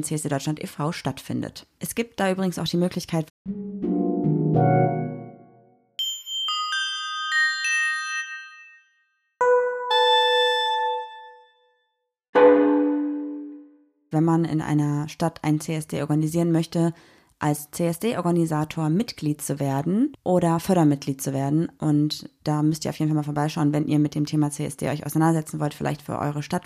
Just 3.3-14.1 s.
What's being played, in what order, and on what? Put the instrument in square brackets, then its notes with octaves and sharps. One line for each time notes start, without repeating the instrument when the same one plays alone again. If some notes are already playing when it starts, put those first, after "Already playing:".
[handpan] G3 G#3
F#3 A#3 B3 D4 F4 G4
D#3 G#3
B2 A#4 C#5 F5 F#5
[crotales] G7
D#6
G6
A#6
E7
[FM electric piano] B4
[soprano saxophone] A5
[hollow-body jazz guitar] D4 G#4 B4 C5 G#5 A5